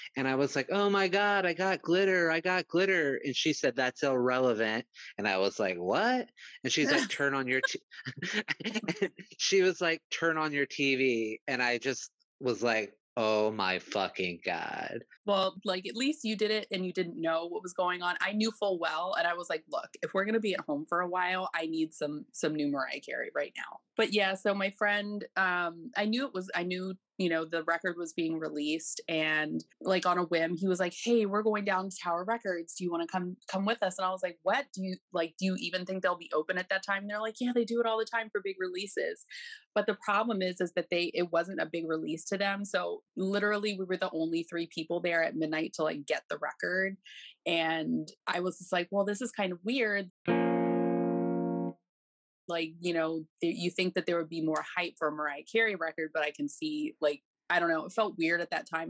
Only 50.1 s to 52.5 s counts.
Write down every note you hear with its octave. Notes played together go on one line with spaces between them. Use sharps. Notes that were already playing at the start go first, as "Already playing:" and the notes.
F3 A#3 C#4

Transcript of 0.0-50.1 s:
And I was like, oh my God, I got glitter. I got glitter. And she said, that's irrelevant. And I was like, what? And she's like, turn on your, t-. she was like, turn on your TV. And I just was like, Oh my fucking god. Well, like at least you did it and you didn't know what was going on. I knew full well and I was like, look, if we're to be at home for a while, I need some some new Mariah Carey right now. But yeah, so my friend um I knew it was I knew you know the record was being released and like on a whim he was like hey we're going down to tower records. Do you want to come come with us? And i was like what? Do you like do you even think they'll be open at that time? And they're like yeah they do it all the time for big releases. But the problem is is that they it wasn't a big release to them. So literally we were the only three people there at midnight to like get the record. And i was just like well this is kind of weird.